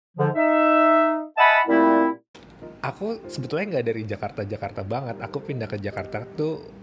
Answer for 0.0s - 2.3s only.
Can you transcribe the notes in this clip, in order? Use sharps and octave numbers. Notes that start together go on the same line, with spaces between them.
G#2 D3 F3
D#4 E5
D#5 E5 F#5 G#5 A5 B5
A#2 G3 A3 C4 E4